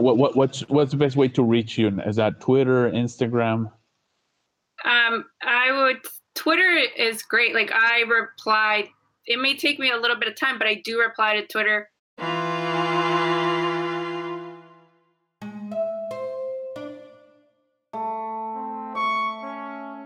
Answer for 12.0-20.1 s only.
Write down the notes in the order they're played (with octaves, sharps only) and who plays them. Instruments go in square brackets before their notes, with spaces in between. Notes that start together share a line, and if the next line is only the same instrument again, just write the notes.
[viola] E3 F4
[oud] G#3
E5
C5
D4
[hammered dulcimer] A3
[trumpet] C4
[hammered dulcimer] E5 [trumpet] C#6
[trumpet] C#4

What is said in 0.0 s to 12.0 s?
What what what's what's the best way to reach you? Is that Twitter, Instagram? Um, I would. Twitter is great. Like I reply. It may take me a little bit of time, but I do reply to Twitter